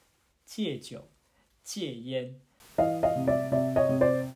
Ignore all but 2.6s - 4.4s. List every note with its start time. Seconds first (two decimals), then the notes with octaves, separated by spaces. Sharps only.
2.78 E3 D#5 F5
3.03 D#5 F5
3.16 C3
3.27 D5 E5
3.52 C3 D5 E5
3.76 C#5 D#5
3.89 C3
4.01 C5 D5